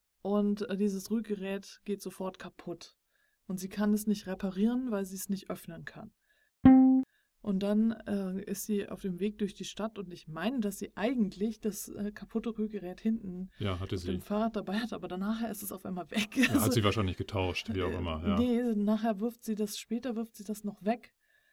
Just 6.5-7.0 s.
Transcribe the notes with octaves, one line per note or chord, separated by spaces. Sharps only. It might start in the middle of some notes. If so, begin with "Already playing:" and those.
C4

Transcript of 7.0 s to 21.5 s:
Und dann äh, ist sie auf dem Weg durch die Stadt und ich meine, dass sie eigentlich das äh, kaputte Rührgerät hinten Ja, hatte auf dem sie. Fahrrad dabei hat, aber danach ist es auf einmal weg. Ja, Also, hat sie wahrscheinlich getauscht, wie auch äh, immer. Ja. Nee, nachher wirft sie das, später wirft sie das noch weg.